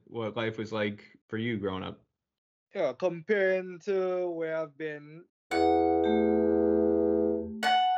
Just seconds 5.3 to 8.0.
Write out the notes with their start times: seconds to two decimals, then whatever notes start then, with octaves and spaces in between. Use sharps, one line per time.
5.51 E2 F#5
6.04 A3 G4
7.63 F#5 A5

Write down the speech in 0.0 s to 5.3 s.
what life was like for you growing up? yeah, comparing to where I've been,